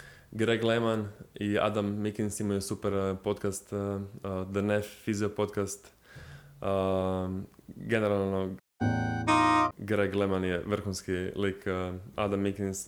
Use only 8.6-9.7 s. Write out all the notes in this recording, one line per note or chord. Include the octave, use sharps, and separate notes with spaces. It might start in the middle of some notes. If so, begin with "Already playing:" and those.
A1 E2 F#5 G5
D#4 F4 D#5 D6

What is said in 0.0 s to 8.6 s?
Greg Lehman i Adam Mickens imaju super uh, podcast, uh, uh, The Nef Physio podcast. Um, generalno,